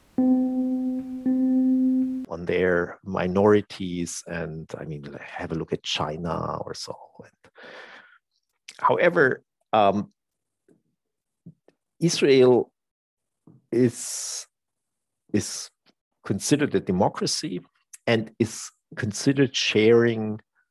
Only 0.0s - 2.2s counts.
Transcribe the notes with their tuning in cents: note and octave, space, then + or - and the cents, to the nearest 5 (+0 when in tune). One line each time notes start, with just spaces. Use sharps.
C4 -35
C4 -20